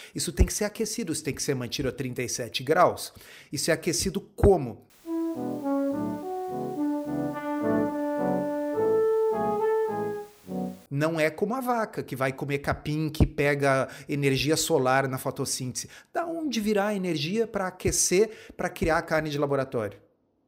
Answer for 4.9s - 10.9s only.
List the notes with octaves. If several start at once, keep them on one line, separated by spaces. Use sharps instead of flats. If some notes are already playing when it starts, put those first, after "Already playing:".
E4
E2 B2 G#3 B3 D4
C#4
B1 A2 F#3 A3 D4
F#4
E2 C#3 E3 G#3 B3
D4
C#2 C#3 E3 B3 D4
D4
B1 A2 E3 A3 D4
D4
D2 C#3 F#3 B3
A1 G#2 E3 A4
C#2 B2 F#3 A3 G#4
A4
A1 A2 E3 G#3 G#4
F#2 D3 F#3 B3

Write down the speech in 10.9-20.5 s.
Não é como a vaca que vai comer capim que pega energia solar na fotossíntese. Da onde virá a energia para aquecer, para criar a carne de laboratório?